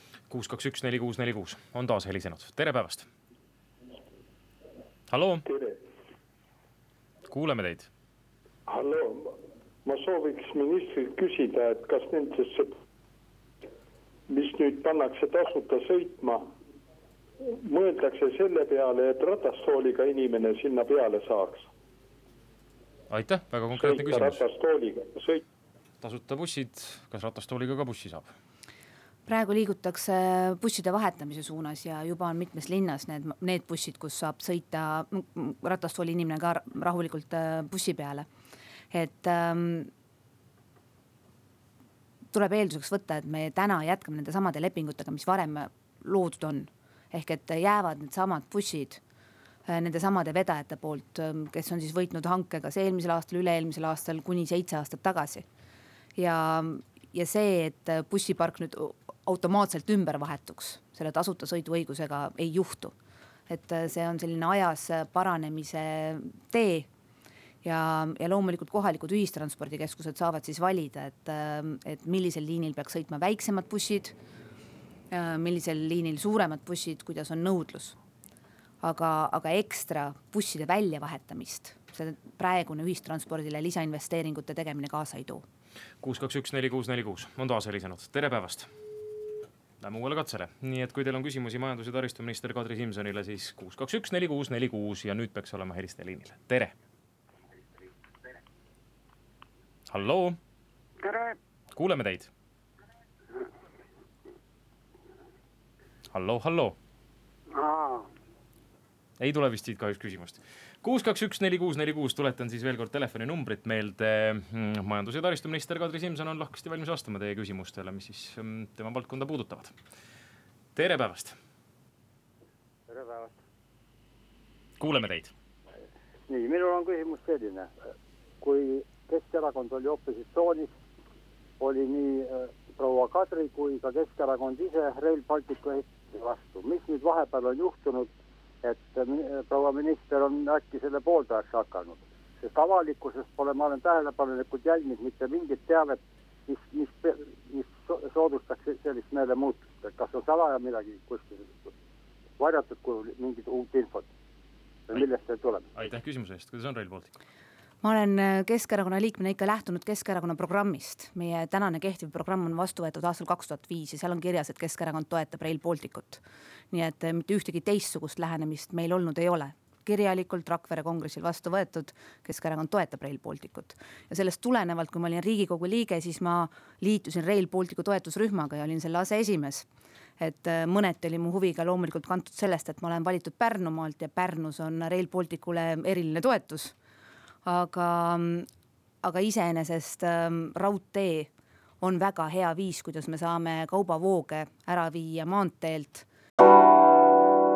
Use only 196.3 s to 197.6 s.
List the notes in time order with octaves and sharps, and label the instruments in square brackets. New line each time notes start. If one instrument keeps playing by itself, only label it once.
[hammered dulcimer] E3 G3 D4 F#4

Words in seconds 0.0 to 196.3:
kuus, kaks, üks, neli, kuus, neli, kuus on taas helisenud, tere päevast. halloo. kuuleme teid. halloo, ma sooviks ministrilt küsida, et kas nendesse, mis nüüd pannakse tasuta sõitma, mõeldakse selle peale, et ratastooliga inimene sinna peale saaks. aitäh, väga konkreetne sõita küsimus. ratastooliga, sõit. tasuta bussid, kas ratastooliga ka bussi saab? Praegu liigutakse busside vahetamise suunas ja juba on mitmes linnas need, need bussid, kus saab sõita ratastooli inimene ka rahulikult äh, bussi peale. et ähm, tuleb eelduseks võtta, et me täna jätkame nende samade lepingutega, mis varem loodud on. ehk et jäävad needsamad bussid äh, nende samade vedajate poolt, ähm, kes on siis võitnud hanke kas eelmisel aastal, üle-eelmisel aastal kuni seitse aastat tagasi. ja, ja see, et bussipark nüüd automaatselt ümber vahetuks selle tasuta sõiduõigusega ei juhtu. et äh, see on selline ajas paranemise tee ja, ja loomulikult kohalikud ühistranspordikeskused saavad siis valida, et, äh, et millisel liinil peaks sõitma väiksemad bussid. Äh, millisel liinil suuremad bussid, kuidas on nõudlus. aga, aga ekstra busside väljavahetamist see praegune ühistranspordile lisainvesteeringute tegemine kaasa ei too. kuus, kaks, üks, neli, kuus, neli, kuus on taas helisenud, tere päevast Lähme uuele katsele, nii et kui teil on küsimusi majandus- ja taristuminister Kadri Simsonile, siis kuus, kaks, üks, neli, kuus, neli, kuus ja nüüd peaks olema helistaja liinil, tere. halloo. tere. kuuleme teid. halloo, halloo. Ei tule vist siit kahjuks küsimust kuus, kaks, üks, neli, kuus, neli, kuus, tuletan siis veel kord telefoninumbrit meelde. Mm, majandus- ja taristuminister Kadri Simson on lahkesti valmis vastama teie küsimustele, mis siis mm, tema valdkonda puudutavad. tere päevast. tere päevast. kuuleme teid. nii, minul on küsimus selline. kui Keskerakond oli opositsioonis, oli nii äh, proua Kadri kui ka Keskerakond ise Rail Balticu ehitamise vastu. mis nüüd vahepeal on juhtunud, et äh, proua minister on äkki selle pooldajaks hakanud? sest avalikkusest pole, ma olen tähelepanelikult jälginud mitte mingit teavet, mis, mis, mis soodustaks sellist meelemuutust, et kas on salaja midagi kuskil varjatud kujul mingit uut infot või millest see tuleb? aitäh küsimuse eest, kuidas on Rail Baltic? Ma olen äh, Keskerakonna liikmena ikka lähtunud Keskerakonna programmist. meie tänane kehtiv programm on vastu võetud aastal kaks tuhat viis ja seal on kirjas, et Keskerakond toetab Rail Baltic ut. nii et äh, mitte ühtegi teistsugust lähenemist meil olnud ei ole kirjalikult Rakvere kongressil vastu võetud, Keskerakond toetab Rail Baltic ut. ja sellest tulenevalt, kui ma olin riigikogu liige, siis ma liitusin Rail Balticu toetusrühmaga ja olin selle aseesimees. et äh, mõneti oli mu huvi ka loomulikult kantud sellest, et ma olen valitud Pärnumaalt ja Pärnus on Rail Balticule eriline toetus aga, aga iseenesest ähm, raudtee on väga hea viis, kuidas me saame kaubavooge ära viia maanteelt